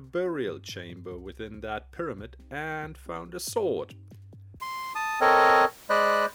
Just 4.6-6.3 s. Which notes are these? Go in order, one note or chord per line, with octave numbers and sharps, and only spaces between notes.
C6
A5 D#6
C4 A4 A#4 C#5 D#5
G#3 C5 D5 D#5 B5 F#6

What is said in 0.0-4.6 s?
burial chamber within that pyramid and found a sword.